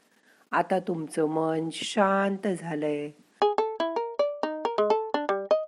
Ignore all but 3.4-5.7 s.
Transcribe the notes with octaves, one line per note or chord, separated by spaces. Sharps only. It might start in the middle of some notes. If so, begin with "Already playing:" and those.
G#4
A4
E4
A#4
D5
D#4
A#4
G#3
A4
D4
G3
D#5